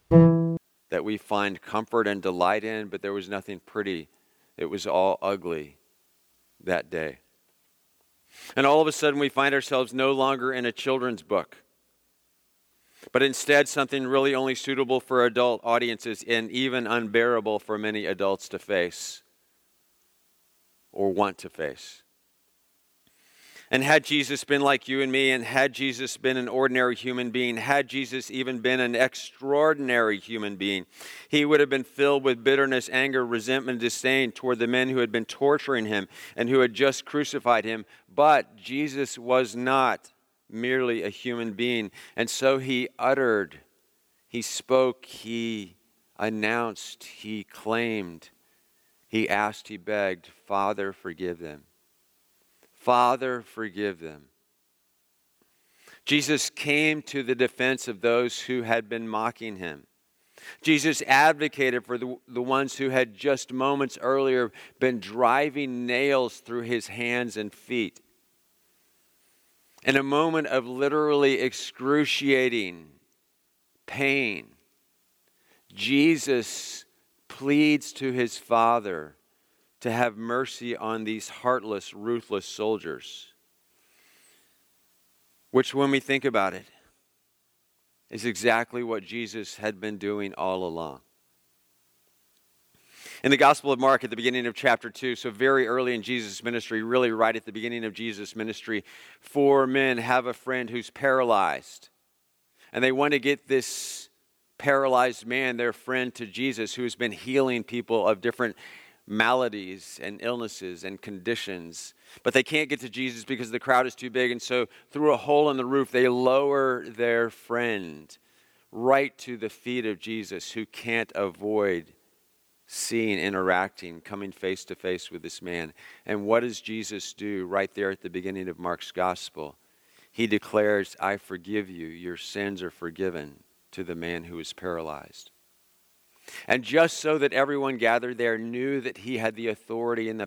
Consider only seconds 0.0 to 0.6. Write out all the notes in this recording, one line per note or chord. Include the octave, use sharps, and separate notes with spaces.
E3